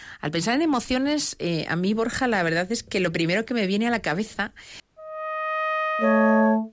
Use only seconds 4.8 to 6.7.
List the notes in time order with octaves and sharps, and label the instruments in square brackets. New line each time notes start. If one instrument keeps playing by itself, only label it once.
[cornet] D#5
[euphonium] A3 [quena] C#5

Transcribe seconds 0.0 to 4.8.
Al pensar en emociones, eh, a mí, Borja, la verdad es que lo primero que me viene a la cabeza